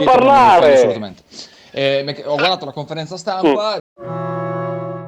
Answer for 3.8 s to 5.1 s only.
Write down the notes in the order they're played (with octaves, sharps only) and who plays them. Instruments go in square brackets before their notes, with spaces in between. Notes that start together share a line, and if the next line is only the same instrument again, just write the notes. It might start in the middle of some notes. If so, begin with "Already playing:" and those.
[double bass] B2 E3 [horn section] E4 F4 C#5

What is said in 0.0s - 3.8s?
parlare! Non assolutamente. Eh, ho guardato la conferenza stampa